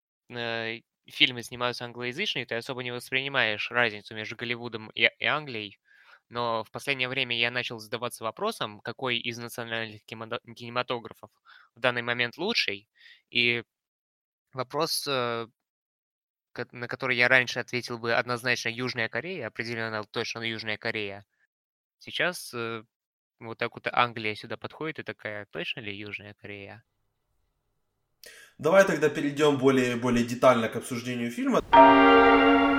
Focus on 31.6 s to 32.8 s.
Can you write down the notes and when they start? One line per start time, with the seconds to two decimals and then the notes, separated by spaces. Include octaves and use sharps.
31.73 C#4 G4 A#4 E5 F5 A#5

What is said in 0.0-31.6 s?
э, фильмы снимаются англоязычные, ты особо не воспринимаешь разницу между Голливудом и, и Англией. Но в последнее время я начал задаваться вопросом, какой из национальных кинематографов в данный момент лучший. И вопрос э, на который я раньше ответил бы однозначно Южная Корея, определенно точно Южная Корея. Сейчас э, вот так вот Англия сюда подходит и такая, точно ли Южная Корея? Давай тогда перейдем более, более детально к обсуждению фильма.